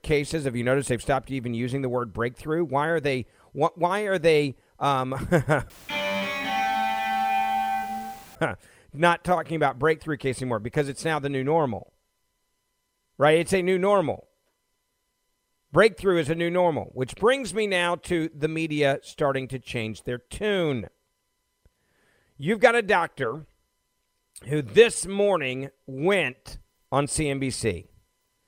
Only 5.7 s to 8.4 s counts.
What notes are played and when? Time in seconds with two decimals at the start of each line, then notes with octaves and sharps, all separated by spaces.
5.90 G3 D4
6.22 C#4
6.44 A3 G5